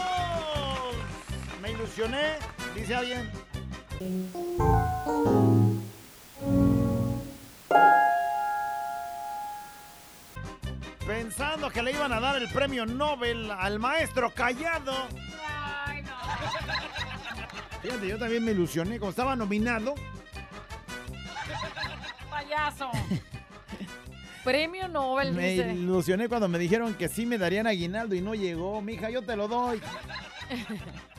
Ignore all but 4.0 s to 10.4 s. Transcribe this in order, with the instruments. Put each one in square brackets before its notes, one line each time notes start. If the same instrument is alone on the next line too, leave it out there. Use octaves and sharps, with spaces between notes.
[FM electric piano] F#3
F4
A1 E2 C#3 A4 G5 C6
F#5
D4 A#4
A2 G3 C4 E4 F#4 G#4
[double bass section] F#1 B1 G#2 A#3 C#4
[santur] F5 G#5